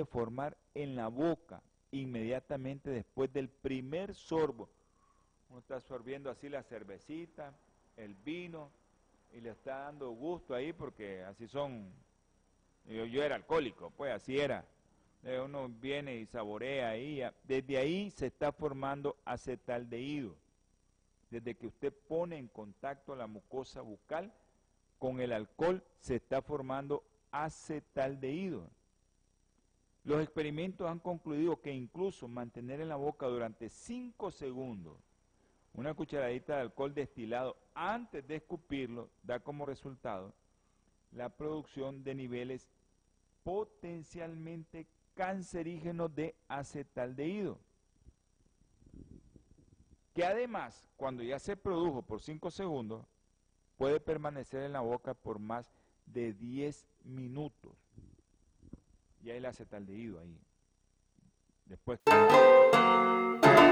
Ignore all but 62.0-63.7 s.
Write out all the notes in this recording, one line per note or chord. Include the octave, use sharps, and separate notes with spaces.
G#2 A4
B3 G4 C5
F#3 A#3
C#3 E3 F#3 G#3 A3 F4
B3 D4 F4 A4 D#5